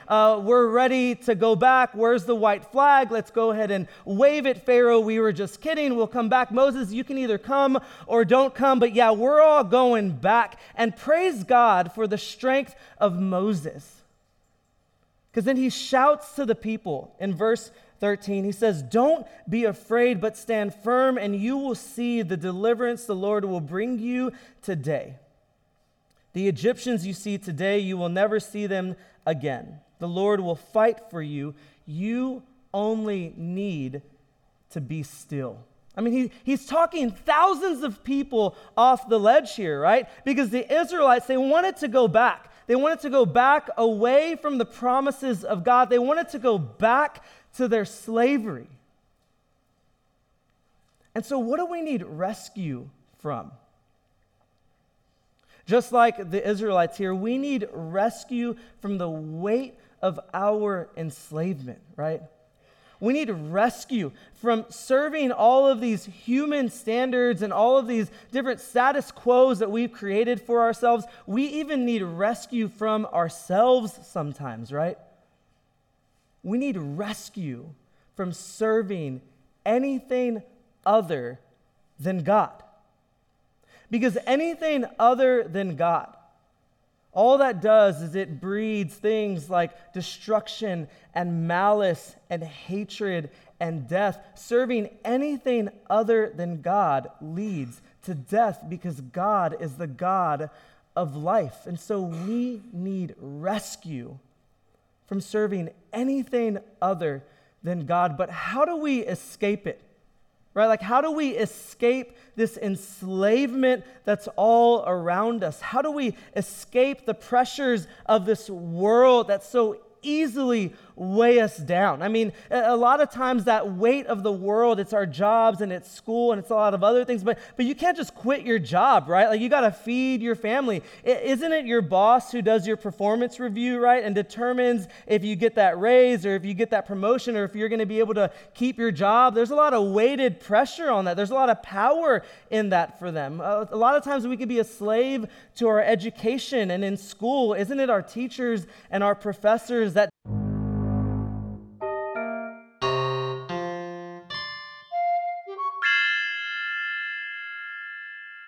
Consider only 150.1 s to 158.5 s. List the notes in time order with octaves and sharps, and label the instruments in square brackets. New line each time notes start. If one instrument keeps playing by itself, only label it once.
[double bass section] G#1
[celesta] G4 A5 [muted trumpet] D#5
[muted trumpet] A#3 [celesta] E5 F6 D7
[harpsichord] C3 C#5 D#5 A#5
F3
D5 C6
[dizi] F5
F5
G4
C#6
[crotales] F6 G#6 A6 C7 E7 F#7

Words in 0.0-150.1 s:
Uh, we're ready to go back. Where's the white flag? Let's go ahead and wave it, Pharaoh. We were just kidding. We'll come back. Moses, you can either come or don't come. But yeah, we're all going back. And praise God for the strength of Moses. Because then he shouts to the people in verse 13, he says, Don't be afraid, but stand firm, and you will see the deliverance the Lord will bring you today. The Egyptians you see today, you will never see them again. The Lord will fight for you. You only need to be still. I mean, he, he's talking thousands of people off the ledge here, right? Because the Israelites, they wanted to go back. They wanted to go back away from the promises of God. They wanted to go back to their slavery. And so, what do we need rescue from? Just like the Israelites here, we need rescue from the weight of our enslavement, right? We need rescue from serving all of these human standards and all of these different status quos that we've created for ourselves. We even need rescue from ourselves sometimes, right? We need rescue from serving anything other than God. Because anything other than God, all that does is it breeds things like destruction and malice and hatred and death. Serving anything other than God leads to death because God is the God of life. And so we need rescue from serving anything other than God. But how do we escape it? Right? Like, how do we escape this enslavement that's all around us? How do we escape the pressures of this world that so easily weigh us down. I mean, a lot of times that weight of the world, it's our jobs and it's school and it's a lot of other things, but, but you can't just quit your job, right? Like you got to feed your family. Isn't it your boss who does your performance review, right? And determines if you get that raise or if you get that promotion or if you're going to be able to keep your job? There's a lot of weighted pressure on that. There's a lot of power in that for them. A lot of times we could be a slave to our education and in school. Isn't it our teachers and our professors that